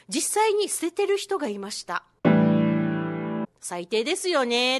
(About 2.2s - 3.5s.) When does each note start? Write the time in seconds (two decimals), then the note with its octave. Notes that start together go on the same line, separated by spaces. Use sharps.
2.25 A2 E3 G3 D4